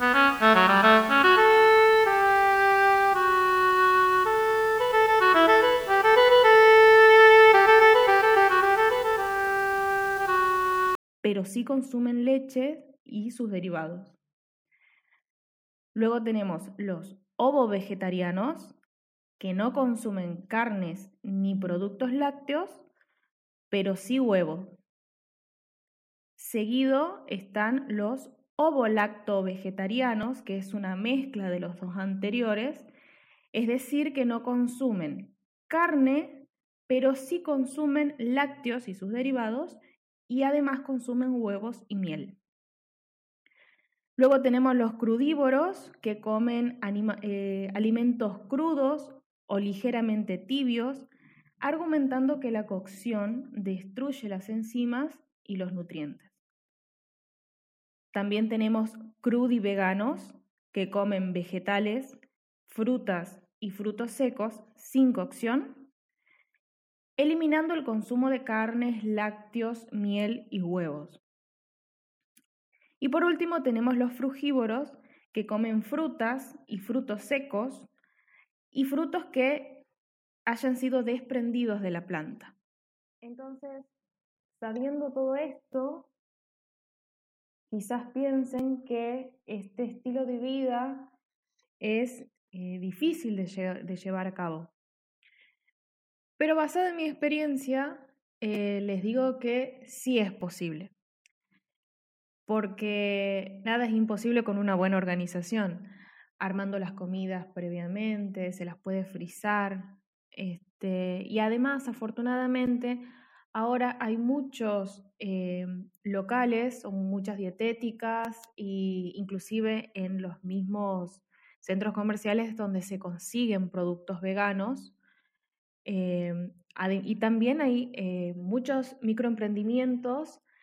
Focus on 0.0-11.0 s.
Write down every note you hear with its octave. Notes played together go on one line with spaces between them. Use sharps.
B3
C#4
A3
F#3
G3
A3
C#4
F#4
A4
G4
F#4
A4
B4
A4
A4
F#4
E4
A4
B4
G4
A4
B4
B4
A4
G4
A4
A4
B4
G4
A4
G4
F#4
G4
A4
B4
A4
G4
G4
F#4